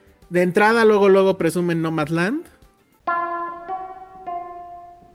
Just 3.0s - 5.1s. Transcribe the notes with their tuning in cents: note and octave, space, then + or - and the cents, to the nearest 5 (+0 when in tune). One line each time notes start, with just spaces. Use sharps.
F4 -30
F#4 +25
F4 +5